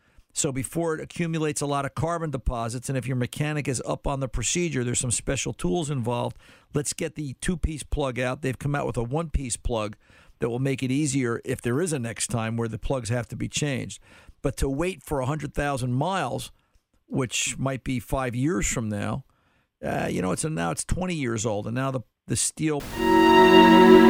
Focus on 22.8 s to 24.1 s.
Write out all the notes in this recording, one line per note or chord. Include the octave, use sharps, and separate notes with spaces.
F#3 A#3 E4 A#5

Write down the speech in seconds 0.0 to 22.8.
So before it accumulates a lot of carbon deposits, and if your mechanic is up on the procedure, there's some special tools involved. Let's get the two piece plug out. They've come out with a one piece plug that will make it easier if there is a next time where the plugs have to be changed. But to wait for 100,000 miles, which might be five years from now, uh, you know, it's a, now it's 20 years old, and now the the steel